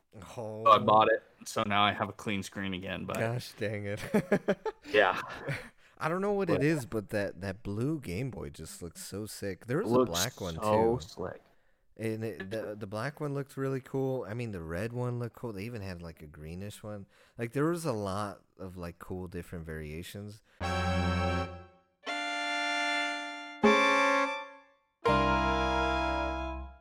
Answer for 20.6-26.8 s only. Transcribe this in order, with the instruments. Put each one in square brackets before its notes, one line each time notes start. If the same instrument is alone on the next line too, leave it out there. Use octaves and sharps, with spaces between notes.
[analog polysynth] F2 F#3 C#5 G5 E6
[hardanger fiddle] D4 F5
[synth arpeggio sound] A3 G#4 [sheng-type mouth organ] C#4 C5 C#5 [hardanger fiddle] A5 D6
[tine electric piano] C2 C6 [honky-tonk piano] D4 A#4 [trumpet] E4 [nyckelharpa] F5 G#5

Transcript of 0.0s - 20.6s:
Oh, So I bought it. So now I have a clean screen again. But Gosh dang it. yeah, I don't know what it But- is, but that that blue Game Boy just looks so sick. There was a black one so too. slick. And it, the the black one looked really cool. I mean, the red one looked cool. They even had like a greenish one. Like there was a lot of like cool different variations.